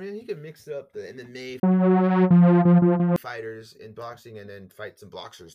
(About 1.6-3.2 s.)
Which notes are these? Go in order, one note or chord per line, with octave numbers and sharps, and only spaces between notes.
F#3
F3
F3
F3
F3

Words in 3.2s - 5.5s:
fighters in boxing and then fight some boxers